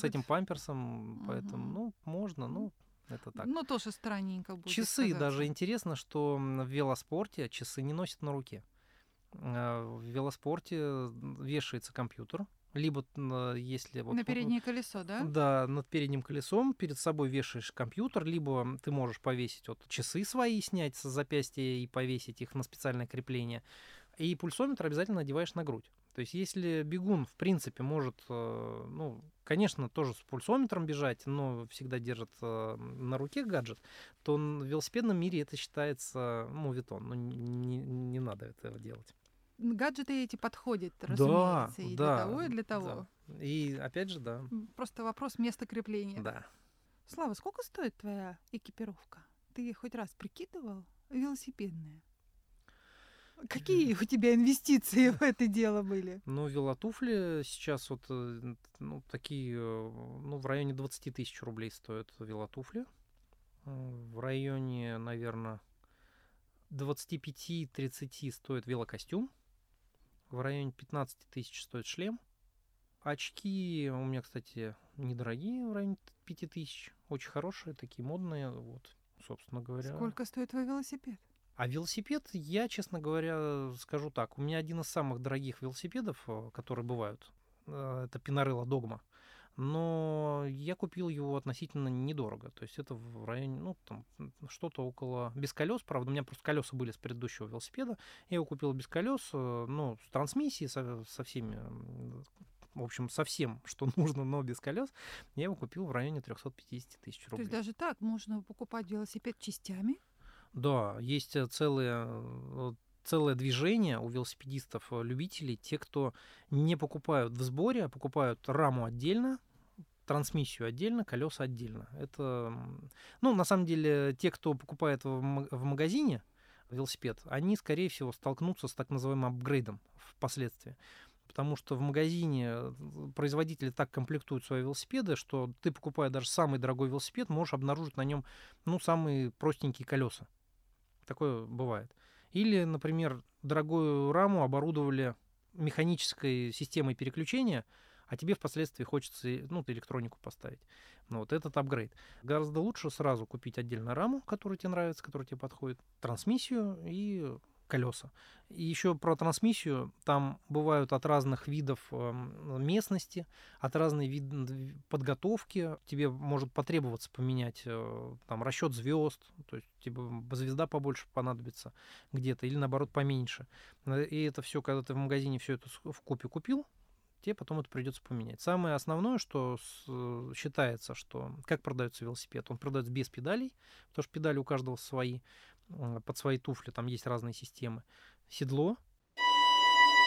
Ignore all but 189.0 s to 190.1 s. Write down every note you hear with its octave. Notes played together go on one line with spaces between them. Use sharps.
B5